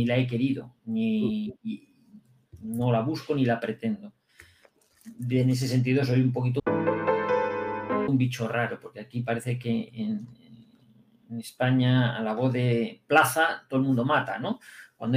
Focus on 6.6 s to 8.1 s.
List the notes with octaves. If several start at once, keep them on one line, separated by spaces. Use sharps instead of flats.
G#2 E3 A3 D4 B4
A4 C5
A4 C5
B4
G#3 C4